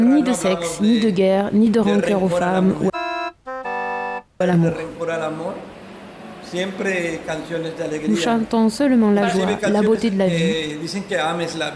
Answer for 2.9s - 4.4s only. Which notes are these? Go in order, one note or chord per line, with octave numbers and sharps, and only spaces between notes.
E4 F4 E6
C4
G3 B3 A5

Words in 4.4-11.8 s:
à l'amour. Nous chantons seulement la joie, la beauté de la vie,